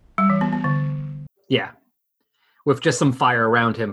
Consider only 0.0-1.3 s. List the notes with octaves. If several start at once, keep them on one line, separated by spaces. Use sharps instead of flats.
G3
E3
B3
B3
D3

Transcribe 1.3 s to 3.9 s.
Yeah, with just some fire around him.